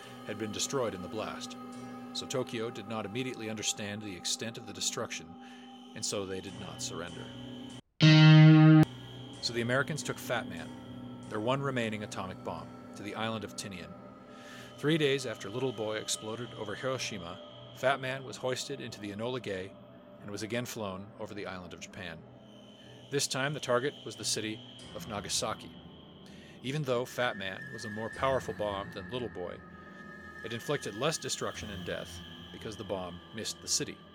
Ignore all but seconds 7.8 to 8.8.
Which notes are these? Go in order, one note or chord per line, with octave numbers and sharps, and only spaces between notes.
D#3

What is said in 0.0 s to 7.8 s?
had been destroyed in the blast so Tokyo did not immediately understand the extent of the destruction, and so they did not surrender.